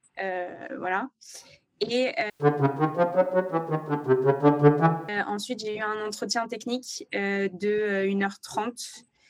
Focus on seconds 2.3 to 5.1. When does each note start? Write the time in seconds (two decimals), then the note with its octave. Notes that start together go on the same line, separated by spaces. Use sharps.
2.42 D3
2.60 C#3
2.79 D#3
2.97 F3
3.15 F#3
3.34 F#3
3.52 E3
3.69 D#3
3.88 D3
4.07 C3
4.25 C#3
4.43 D3
4.62 D3
4.80 E3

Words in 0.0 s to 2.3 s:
voilà. Et